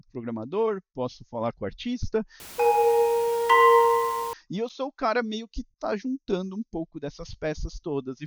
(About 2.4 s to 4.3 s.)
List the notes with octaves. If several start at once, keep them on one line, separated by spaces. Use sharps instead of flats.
A#4 G#5
A#5 C6 B6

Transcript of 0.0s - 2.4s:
o programador, posso falar com o artista,